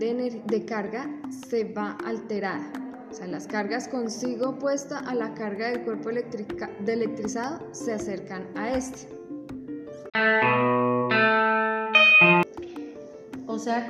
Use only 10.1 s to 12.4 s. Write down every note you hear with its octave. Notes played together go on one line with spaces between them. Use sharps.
A3
B2
A3
D#5
F3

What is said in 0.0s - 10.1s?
de, de carga se va alterada. O sea, las cargas consigo opuesta a la carga del cuerpo de electrizado se acercan a este.